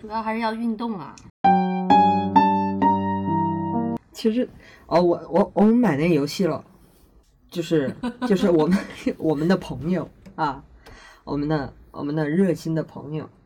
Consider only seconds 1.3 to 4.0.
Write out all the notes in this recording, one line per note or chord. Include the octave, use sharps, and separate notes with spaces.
F#3 G5
G2 G#5
G2 A5
G2 A#5
E3
A#3